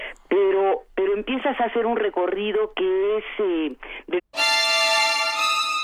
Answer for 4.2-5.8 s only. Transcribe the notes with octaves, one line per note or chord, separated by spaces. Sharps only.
E5 A5 D6 F6 A6 C7
D#6 E6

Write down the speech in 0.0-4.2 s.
Pero, pero empiezas a hacer un recorrido que es eh, de